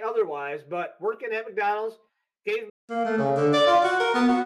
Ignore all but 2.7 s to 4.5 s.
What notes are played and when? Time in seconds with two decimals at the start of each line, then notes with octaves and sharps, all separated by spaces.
2.90 A#3
3.05 A3
3.18 C#3
3.37 D3
3.53 D5
3.67 F4
3.84 F#4
4.00 A#4
4.14 B3
4.29 F#4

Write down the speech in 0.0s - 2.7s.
otherwise, but working at McDonald's gave